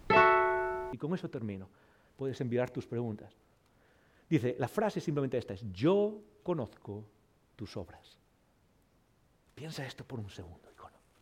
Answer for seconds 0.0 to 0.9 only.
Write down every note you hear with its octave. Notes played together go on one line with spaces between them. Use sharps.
F#4 A4 E5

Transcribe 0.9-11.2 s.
Y con eso termino. Puedes enviar tus preguntas. Dice, la frase simplemente esta es, yo conozco tus obras. Piensa esto por un segundo, icono.